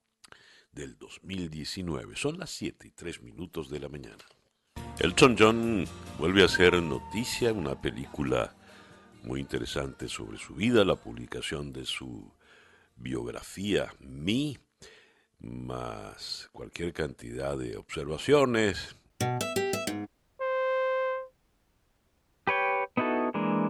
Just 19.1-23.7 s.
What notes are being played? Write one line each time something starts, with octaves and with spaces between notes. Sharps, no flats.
B2
E5
G4
E5
G#2
C5
G4 B4 C#5 G5
B3 D#4 E4 F#4 A4
E3 G#3 A#3 D4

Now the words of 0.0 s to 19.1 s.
del 2019. Son las 7 y 3 minutos de la mañana. Elton John vuelve a hacer noticia, una película muy interesante sobre su vida, la publicación de su biografía, Me, más cualquier cantidad de observaciones,